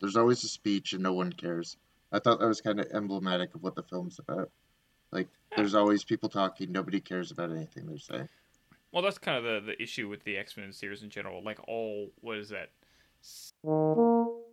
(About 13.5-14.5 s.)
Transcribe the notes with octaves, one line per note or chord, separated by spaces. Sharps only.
D#3
A#3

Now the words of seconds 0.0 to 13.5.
There's always a speech, and no one cares." I thought that was kind of emblematic of what the film's about. Like, there's always people talking. Nobody cares about anything they're saying. Well, that's kind of the the issue with the X Men series in general. Like all, what is that?